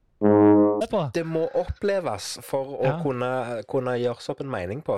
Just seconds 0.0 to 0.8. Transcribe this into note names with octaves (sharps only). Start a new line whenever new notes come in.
G#2